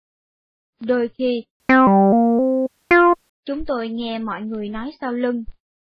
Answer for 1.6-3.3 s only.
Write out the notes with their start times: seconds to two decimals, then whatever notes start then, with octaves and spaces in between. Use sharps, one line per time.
1.69 C4
1.87 G3
2.12 A#3
2.39 C4
2.91 F4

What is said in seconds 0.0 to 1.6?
Đôi khi,